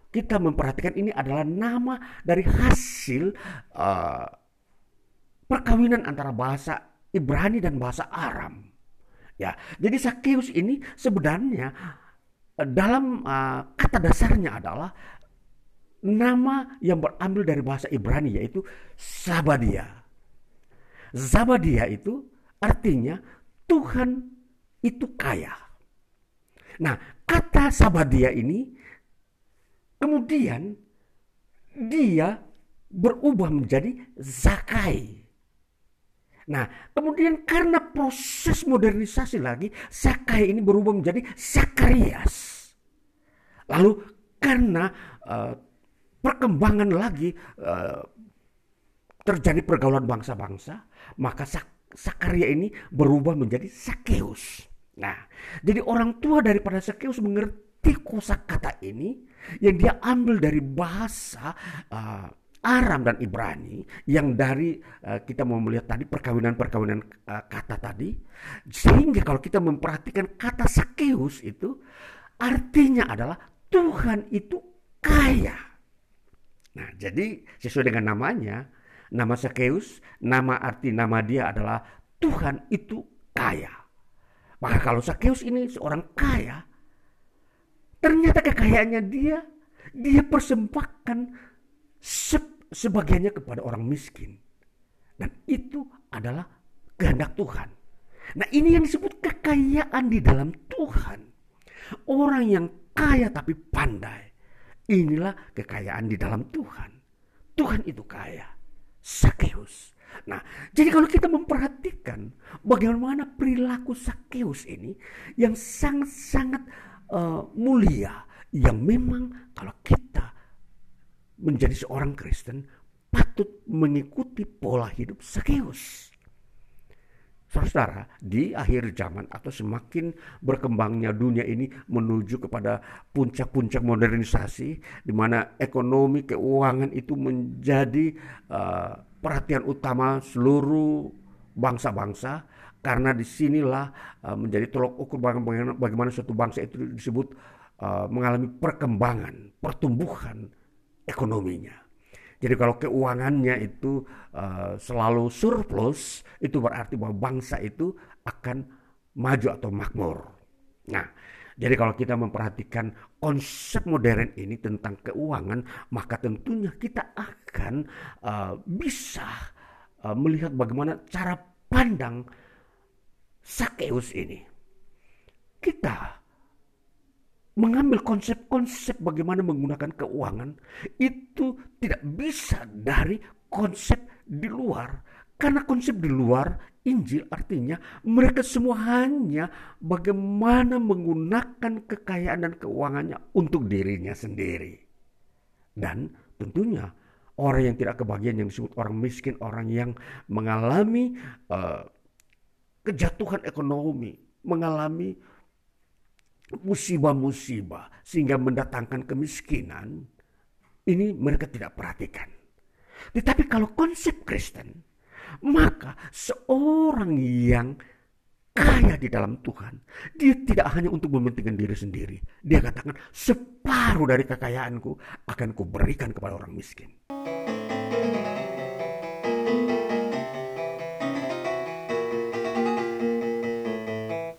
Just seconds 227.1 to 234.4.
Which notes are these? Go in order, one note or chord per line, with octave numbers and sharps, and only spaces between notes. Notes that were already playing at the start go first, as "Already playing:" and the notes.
Already playing: C#4 D#4
E3
A2 C4 D4
A2 C4 D4
E3 A#3 C4
G#3 A#3
E3 F#3 G#3
F#3 G#3
C3 F#3
C3
E3
E3
A#2 G#3 A#3
A#2 A3 B3
A#2 G3 A3
A#2 G#3 A#3
C3 C4 D4
C3
E3
E3
C3 C#4 D#4
D4 E4
C3
D#4 F4
E3 E4 F#4
E3
A#2 E4 F#4
A#2
A#2 F4 G4
E4 F#4
A#2 F4 G4
F#4 G#4
A#2 F4 G4
A#2
A#2
A#2
A2
A2
E3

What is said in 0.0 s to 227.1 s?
kita memperhatikan ini adalah nama dari hasil uh, perkawinan antara bahasa Ibrani dan bahasa Aram. Ya, jadi Sakeus ini sebenarnya eh, dalam uh, kata dasarnya adalah nama yang berambil dari bahasa Ibrani yaitu Sabadia. Zabadia itu artinya Tuhan itu kaya. Nah, kata Sabadia ini kemudian dia berubah menjadi Zakai. Nah, kemudian karena proses modernisasi lagi, Sakai ini berubah menjadi Sakarias. Lalu karena uh, perkembangan lagi uh, terjadi pergaulan bangsa-bangsa, maka Sak Sakaria ini berubah menjadi Sakeus. Nah, jadi orang tua daripada Sakeus mengerti kosakata ini yang dia ambil dari bahasa uh, Aram dan Ibrani yang dari uh, kita mau melihat tadi perkawinan-perkawinan uh, kata tadi sehingga kalau kita memperhatikan kata Sakeus itu artinya adalah Tuhan itu kaya. Nah, jadi sesuai dengan namanya, nama Sakeus, nama arti nama dia adalah Tuhan itu kaya. Maka kalau Sakeus ini seorang kaya, ternyata kekayaannya dia dia persembahkan sebagiannya kepada orang miskin. Dan itu adalah kehendak Tuhan. Nah ini yang disebut kekayaan di dalam Tuhan. Orang yang kaya tapi pandai. Inilah kekayaan di dalam Tuhan. Tuhan itu kaya. Sakeus. Nah, jadi kalau kita memperhatikan bagaimana perilaku Sakeus ini yang sangat-sangat uh, mulia, yang memang kalau kita menjadi seorang Kristen patut mengikuti pola hidup Sakeus. Saudara, di akhir zaman atau semakin berkembangnya dunia ini menuju kepada puncak-puncak modernisasi di mana ekonomi keuangan itu menjadi uh, perhatian utama seluruh bangsa-bangsa karena di sinilah uh, menjadi tolok ukur bagaimana, bagaimana suatu bangsa itu disebut uh, mengalami perkembangan, pertumbuhan ekonominya. Jadi kalau keuangannya itu uh, selalu surplus, itu berarti bahwa bangsa itu akan maju atau makmur. Nah, jadi kalau kita memperhatikan konsep modern ini tentang keuangan, maka tentunya kita akan uh, bisa uh, melihat bagaimana cara pandang Sakeus ini. Kita mengambil konsep-konsep bagaimana menggunakan keuangan itu tidak bisa dari konsep di luar. Karena konsep di luar Injil artinya mereka semua hanya bagaimana menggunakan kekayaan dan keuangannya untuk dirinya sendiri. Dan tentunya orang yang tidak kebagian yang disebut orang miskin orang yang mengalami uh, kejatuhan ekonomi mengalami musibah-musibah sehingga mendatangkan kemiskinan, ini mereka tidak perhatikan. Tetapi kalau konsep Kristen, maka seorang yang kaya di dalam Tuhan, dia tidak hanya untuk mementingkan diri sendiri. Dia katakan, separuh dari kekayaanku akan kuberikan kepada orang miskin.